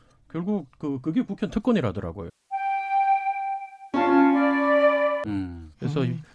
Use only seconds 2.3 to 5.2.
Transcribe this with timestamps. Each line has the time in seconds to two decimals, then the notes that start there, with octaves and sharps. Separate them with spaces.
2.50 G5
3.94 C#4 F4 A5
4.33 D5 B5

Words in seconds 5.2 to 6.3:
음. 그래서 음.